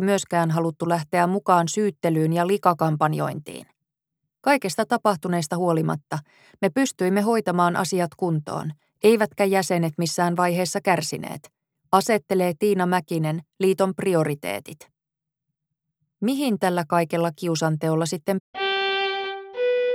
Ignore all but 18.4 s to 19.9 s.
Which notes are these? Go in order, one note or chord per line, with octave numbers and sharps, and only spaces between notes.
G4
B4